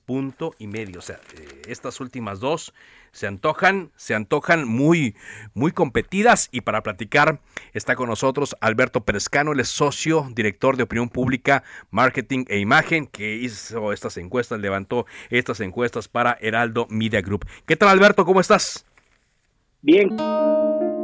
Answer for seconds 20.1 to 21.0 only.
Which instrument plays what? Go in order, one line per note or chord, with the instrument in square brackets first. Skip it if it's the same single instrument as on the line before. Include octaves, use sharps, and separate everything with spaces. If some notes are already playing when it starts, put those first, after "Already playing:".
Already playing: [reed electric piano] A3 A4 [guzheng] F#4
[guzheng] D#4
[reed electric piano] D4
F4